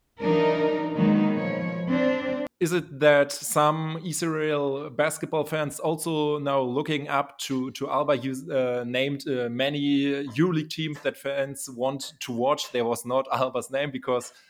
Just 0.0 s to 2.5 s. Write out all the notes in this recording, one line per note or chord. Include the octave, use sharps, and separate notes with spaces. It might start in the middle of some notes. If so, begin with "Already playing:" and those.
E3 F#3 D4 D#4 A#4
D#3 F#3 G#3 A#3 B3 D#4
B2 F3 C#5
C4 D4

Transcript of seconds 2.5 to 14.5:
is it that some Israel basketball fans also now looking up to to Alba? You uh, named uh, many EuroLeague teams that fans want to watch. There was not Alba's name because